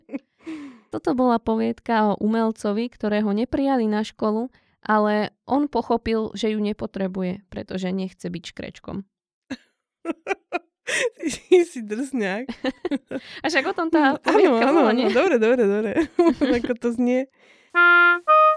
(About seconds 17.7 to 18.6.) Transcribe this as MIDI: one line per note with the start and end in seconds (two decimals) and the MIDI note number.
17.76 18.12 65
18.28 18.51 75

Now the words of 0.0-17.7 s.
Toto bola poviedka o umelcovi, ktorého neprijali na školu, ale on pochopil, že ju nepotrebuje, pretože nechce byť škrečkom. Ty si drsňák. A však o tom tá áno, áno, áno, dobre, dobre, dobre. Ako to znie.